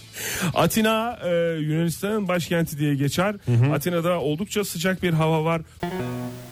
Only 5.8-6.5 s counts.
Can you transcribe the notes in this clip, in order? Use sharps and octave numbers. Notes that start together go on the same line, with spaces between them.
F3
F#3
B2